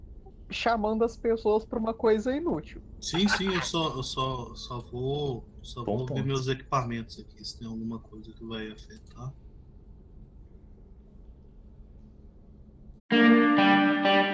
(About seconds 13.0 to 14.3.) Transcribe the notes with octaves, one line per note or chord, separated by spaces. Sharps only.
A#3 D4
G3
G3